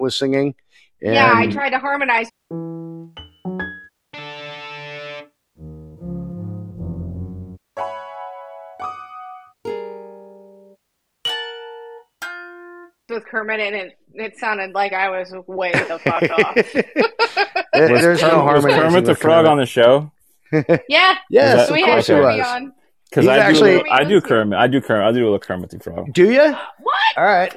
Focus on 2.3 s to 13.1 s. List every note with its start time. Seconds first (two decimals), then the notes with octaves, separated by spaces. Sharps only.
2.51 E3
3.17 F#7
3.45 F#3
3.60 G#6
4.14 D4 A4
5.57 D#2
5.99 C#2 F3
6.36 G#2
6.77 F1 E2
7.12 F#2
7.77 C#5 E5 F#5 G#5 B5
8.80 F#5 D6 D#6
9.65 G3 G#4 A#4
11.25 A#4 F#5 A5 F#7
12.22 F4 G6